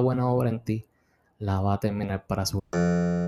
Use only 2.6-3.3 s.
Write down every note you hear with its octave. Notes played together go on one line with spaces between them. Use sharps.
F2